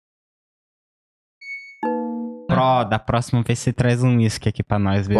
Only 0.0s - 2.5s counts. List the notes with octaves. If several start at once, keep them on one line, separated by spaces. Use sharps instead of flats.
C#7
A#3 D#4 B4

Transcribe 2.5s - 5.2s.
né? pro- da próxima vez você traz um uísque aqui pra nós beber.